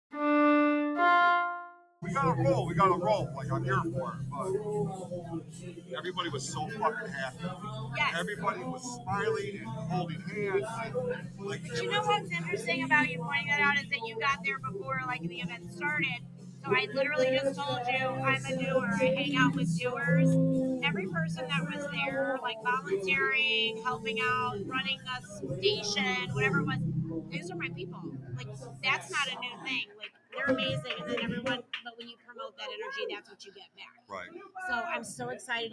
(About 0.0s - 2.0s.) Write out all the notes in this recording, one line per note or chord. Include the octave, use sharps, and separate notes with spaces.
D4
F4